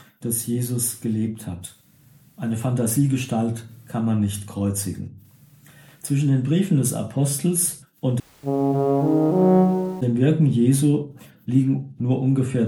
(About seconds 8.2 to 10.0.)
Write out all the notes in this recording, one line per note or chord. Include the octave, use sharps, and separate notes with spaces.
C#3
C#3
D#3
F#3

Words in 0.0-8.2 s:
dass Jesus gelebt hat. Eine Fantasiegestalt kann man nicht kreuzigen. Zwischen den Briefen des Apostels und